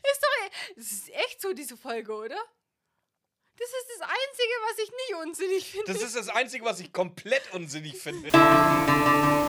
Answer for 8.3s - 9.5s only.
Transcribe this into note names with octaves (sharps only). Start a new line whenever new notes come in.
D3 E4
F3
D3
D3
D3
D3